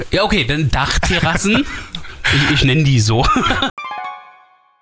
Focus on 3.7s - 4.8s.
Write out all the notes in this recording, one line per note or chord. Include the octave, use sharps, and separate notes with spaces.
D6
C6
G#5
F#5
C#6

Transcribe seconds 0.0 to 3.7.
Ja, okay, dann Dachterrassen. Ich, ich nenne die so.